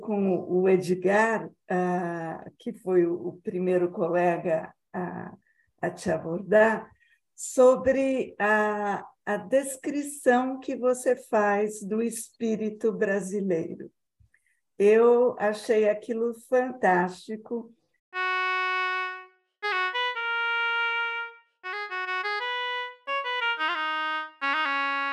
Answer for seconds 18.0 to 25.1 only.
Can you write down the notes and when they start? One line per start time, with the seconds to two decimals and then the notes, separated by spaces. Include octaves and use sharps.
18.15 F#4
19.63 G#4
19.72 F#4
19.94 B4
20.17 A#4
21.64 F#4
21.73 G#4
21.91 F#4
22.07 F#4
22.24 G#4
22.40 B4
23.08 C#5
23.25 B4
23.41 A#4
23.58 D#4
23.69 F4
23.75 D#4
24.42 C#4
24.54 D#4
24.66 C#4